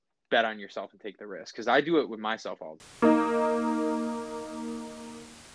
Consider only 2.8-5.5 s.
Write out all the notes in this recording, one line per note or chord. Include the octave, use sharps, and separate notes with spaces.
A#3 D#4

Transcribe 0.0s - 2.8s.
bet on yourself and take the risk because I do it with myself all the